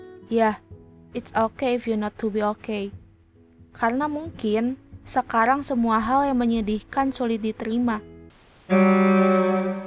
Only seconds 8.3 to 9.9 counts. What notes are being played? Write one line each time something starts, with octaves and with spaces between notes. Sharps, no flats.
F#3 G3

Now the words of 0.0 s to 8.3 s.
Ya, it's okay if you not to be okay. Karena mungkin sekarang semua hal yang menyedihkan sulit diterima.